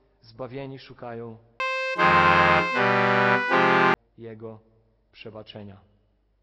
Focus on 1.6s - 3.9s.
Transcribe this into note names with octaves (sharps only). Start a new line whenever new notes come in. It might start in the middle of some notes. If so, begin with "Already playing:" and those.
Already playing: C5
F2 D#3 G#3 C5
B2 G3 B4
C3 F3 G#3 G4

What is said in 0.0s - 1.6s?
zbawieni szukają